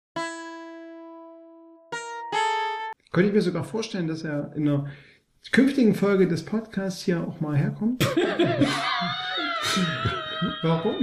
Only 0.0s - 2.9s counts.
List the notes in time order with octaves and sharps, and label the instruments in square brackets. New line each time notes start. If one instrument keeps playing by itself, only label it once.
[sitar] E4
A#4
[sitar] G#4 [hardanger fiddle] A4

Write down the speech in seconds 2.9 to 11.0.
Könnte ich mir sogar vorstellen, dass er in einer künftigen Folge des Podcasts hier auch mal herkommt. Warum?